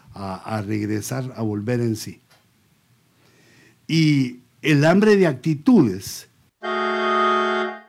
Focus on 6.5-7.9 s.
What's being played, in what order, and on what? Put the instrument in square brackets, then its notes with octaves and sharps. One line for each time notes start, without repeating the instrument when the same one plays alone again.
[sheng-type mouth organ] A3 F#4 G#4 D#5 F5 G6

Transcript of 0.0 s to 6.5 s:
a, regresar, a volver en sí. Y el hambre de actitudes